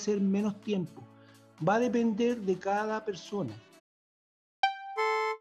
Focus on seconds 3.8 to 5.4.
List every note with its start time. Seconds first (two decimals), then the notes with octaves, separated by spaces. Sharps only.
4.63 G5
4.97 A4 C6